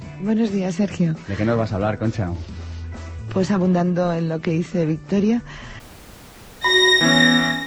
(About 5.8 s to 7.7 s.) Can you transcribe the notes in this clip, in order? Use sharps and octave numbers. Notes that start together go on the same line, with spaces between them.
F#4 B5 A#6
E3 B3 C#4